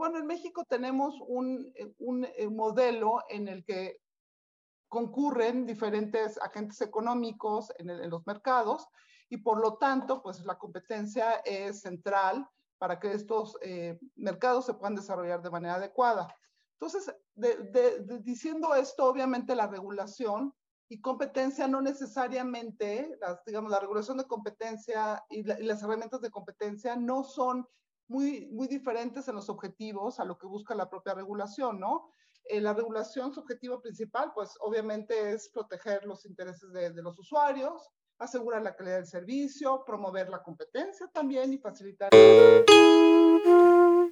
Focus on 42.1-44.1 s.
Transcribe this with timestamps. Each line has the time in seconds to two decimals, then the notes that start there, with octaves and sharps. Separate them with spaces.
42.12 A2 G4
42.36 A#4
42.68 E4 G#4 G#5
43.44 F4